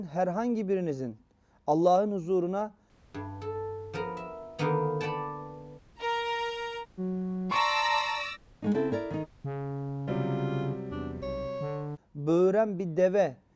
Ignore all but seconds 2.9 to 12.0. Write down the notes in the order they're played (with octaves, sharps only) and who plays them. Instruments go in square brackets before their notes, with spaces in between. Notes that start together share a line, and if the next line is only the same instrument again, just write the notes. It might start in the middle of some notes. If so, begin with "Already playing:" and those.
[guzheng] G2
A4
F3 B3 A#4 A#5
E5
D3 D#3 A#3 B3 A#5
B4 D5 F#5 G5 A5
[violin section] A#4 A#5
[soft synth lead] F#3
[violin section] D5 E6 A#6 [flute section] A5 A#5 [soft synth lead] C6 [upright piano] C#6
[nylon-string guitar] G#3 A#3 D#4
C#3 C4 E4 A4
E4 A#4 D5
D#3 D#4
[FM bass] C#3
[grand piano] C3 F#3 G3 [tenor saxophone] F4
[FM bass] E2 [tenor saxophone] D4
[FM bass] B1 [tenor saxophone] C#5
[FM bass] D3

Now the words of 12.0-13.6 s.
böğüren bir deve